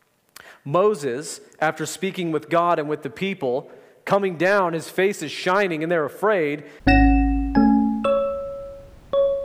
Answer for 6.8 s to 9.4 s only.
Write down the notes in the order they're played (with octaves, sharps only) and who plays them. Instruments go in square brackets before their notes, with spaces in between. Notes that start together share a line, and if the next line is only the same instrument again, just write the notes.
[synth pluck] G#1 C#4 F#5 A#6 E7
A3 C#4 G#5
C#5 E6
C#5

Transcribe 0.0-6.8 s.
Moses, after speaking with God and with the people, coming down, his face is shining and they're afraid.